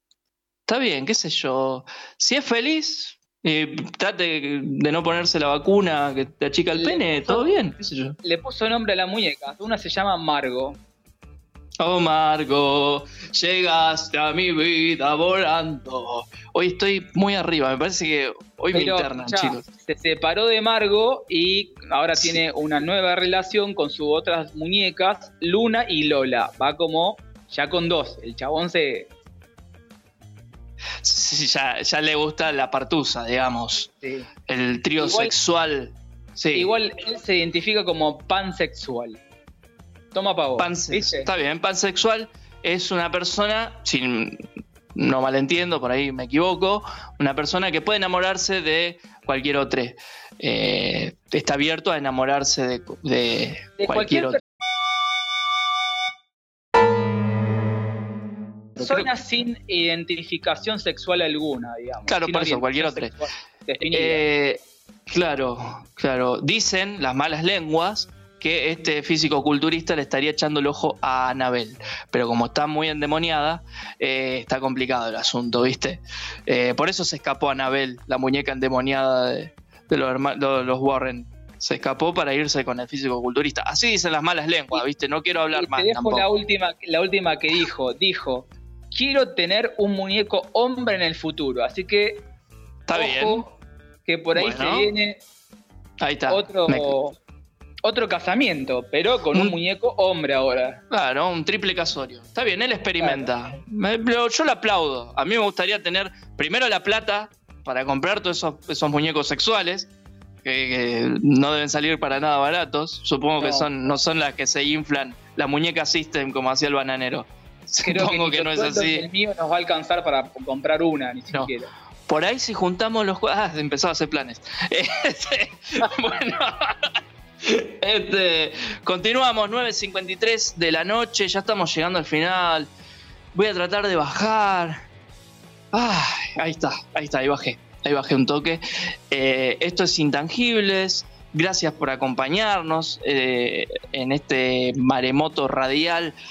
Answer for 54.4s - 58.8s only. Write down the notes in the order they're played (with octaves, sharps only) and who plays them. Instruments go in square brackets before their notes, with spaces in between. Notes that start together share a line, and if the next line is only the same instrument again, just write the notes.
[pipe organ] F#5 D6
[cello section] A2 G#3 [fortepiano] A#4 A5 B5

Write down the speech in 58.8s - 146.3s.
persona sin identificación sexual alguna, digamos. Claro, por eso, cualquier otro. Eh, claro, claro. Dicen las malas lenguas que este físico culturista le estaría echando el ojo a Anabel. Pero como está muy endemoniada, eh, está complicado el asunto, ¿viste? Eh, por eso se escapó Anabel, la muñeca endemoniada de, de los, Warren. Se escapó para irse con el físico culturista. Así dicen las malas lenguas, ¿viste? No quiero hablar Y más te dejo tampoco. la última, la última que dijo. Dijo, quiero tener un muñeco hombre en el futuro. Así que, Está bien. que por ahí Bueno. se viene Ahí está. otro, Me- otro casamiento, pero con un Un- muñeco hombre ahora. Claro, un triple casorio. Está bien, él experimenta. Me- pero yo lo aplaudo. A mí me gustaría tener primero la plata para comprar todos esos, esos muñecos sexuales, que, que no deben salir para nada baratos. Supongo que son, no son las que se inflan, la muñeca system como hacía el bananero. Creo Supongo que, no es así. El mío nos va a alcanzar para comprar una, ni No. siquiera. Por ahí si juntamos los. Ah, empezaba a hacer planes. Este, bueno, este, continuamos, 9.53 de la noche, ya estamos llegando al final. Voy a tratar de bajar. Ah, ahí está, ahí está, ahí bajé. Ahí bajé un toque. Eh, esto es Intangibles. Gracias por acompañarnos eh, en este maremoto radial